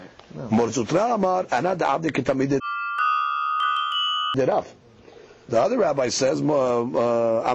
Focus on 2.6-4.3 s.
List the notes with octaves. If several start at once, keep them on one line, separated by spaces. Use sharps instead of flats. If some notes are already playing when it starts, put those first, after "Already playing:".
Already playing: D6 F6
D#6 F#6
D6 F#6 G7
G7
F#7